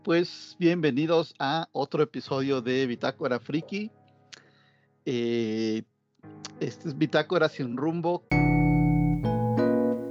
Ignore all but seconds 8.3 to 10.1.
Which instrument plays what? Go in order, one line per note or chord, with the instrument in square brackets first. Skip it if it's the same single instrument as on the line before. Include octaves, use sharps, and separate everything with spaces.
[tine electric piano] G1 C3 E3 D4 F#5 C#7
A#2 A3 B4 G#5
A#3 C#4 F4 B4 D#5